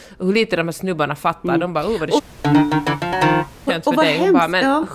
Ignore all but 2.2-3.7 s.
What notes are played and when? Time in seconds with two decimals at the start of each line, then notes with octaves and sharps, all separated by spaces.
2.44 D3
2.55 D#3
2.71 D#3
2.86 D3 E3
3.02 F3
3.12 F#3
3.21 D#3 F3